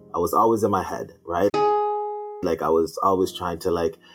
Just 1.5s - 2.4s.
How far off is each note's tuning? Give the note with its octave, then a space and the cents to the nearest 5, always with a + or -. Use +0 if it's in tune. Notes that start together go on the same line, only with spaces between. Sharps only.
G#4 +10